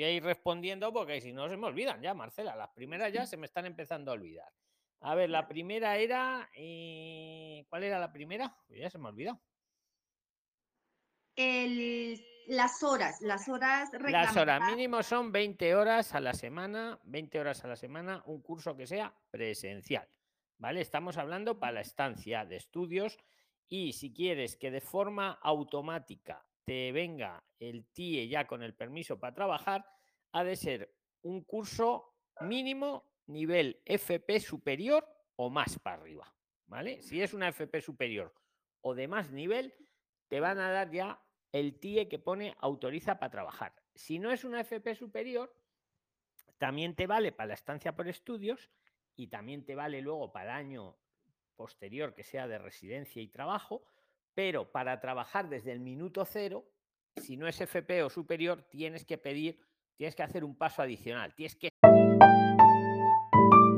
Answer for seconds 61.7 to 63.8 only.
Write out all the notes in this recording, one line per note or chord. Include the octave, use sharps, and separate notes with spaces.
A2 G3 E5
G5
A5
A2 G3 B5
D6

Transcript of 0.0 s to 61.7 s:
a ir respondiendo porque si no se me olvidan ya, Marcela. Las primeras ya se me están empezando a olvidar. A ver, la primera era. Eh, ¿Cuál era la primera? Pues ya se me ha olvidado el, las horas, las horas Las horas mínimo son 20 horas a la semana, 20 horas a la semana, un curso que sea presencial. ¿Vale? Estamos hablando para la estancia de estudios y si quieres que de forma automática te venga el TIE ya con el permiso para trabajar, ha de ser un curso mínimo nivel FP superior o más para arriba. ¿Vale? Si es una FP superior o de más nivel, te van a dar ya el TIE que pone autoriza para trabajar. Si no es una FP superior, también te vale para la estancia por estudios y también te vale luego para el año posterior que sea de residencia y trabajo, pero para trabajar desde el minuto cero, si no es FP o superior, tienes que pedir, tienes que hacer un paso adicional, tienes que